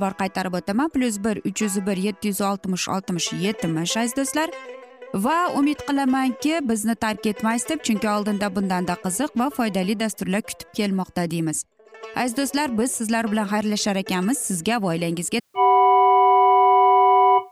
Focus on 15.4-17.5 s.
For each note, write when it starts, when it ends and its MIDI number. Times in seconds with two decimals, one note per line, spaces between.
15.57 17.37 67
15.57 17.37 78
15.57 17.37 83